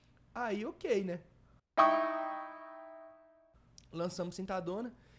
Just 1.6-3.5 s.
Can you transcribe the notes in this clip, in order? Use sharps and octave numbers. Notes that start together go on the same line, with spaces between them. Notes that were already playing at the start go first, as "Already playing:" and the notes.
D#4 E4 G5 C#6 D#6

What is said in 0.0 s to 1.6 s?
Aí, ok, né?